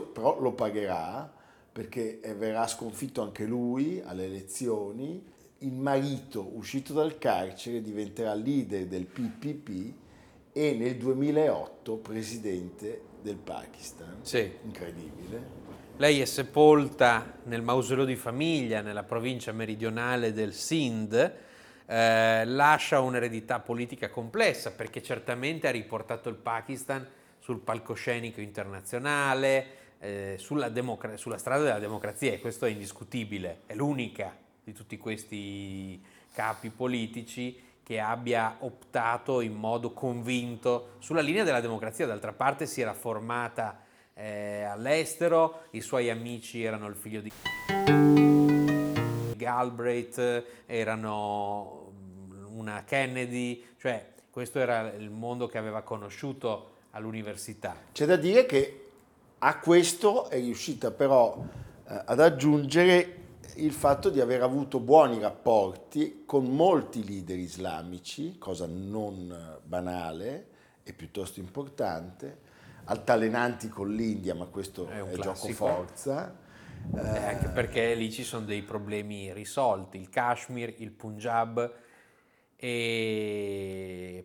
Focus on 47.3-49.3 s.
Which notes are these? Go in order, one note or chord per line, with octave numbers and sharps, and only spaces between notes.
B5
G3
D3
B3
B4
D#5
A#2